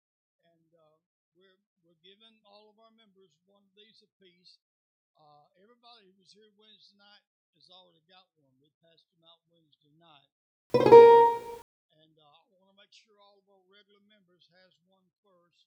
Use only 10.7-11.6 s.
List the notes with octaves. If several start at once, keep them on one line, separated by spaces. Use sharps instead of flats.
B4
C5
G#4
A#4